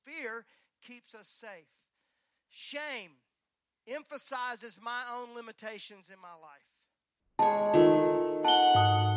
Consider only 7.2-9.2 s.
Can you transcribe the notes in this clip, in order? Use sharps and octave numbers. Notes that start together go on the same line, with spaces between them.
G#3 C#5 A5
D#3 A3 F4
F#5 A5 G7
G#2 D#6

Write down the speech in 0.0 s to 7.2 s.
Fear keeps us safe. Shame emphasizes my own limitations in my life.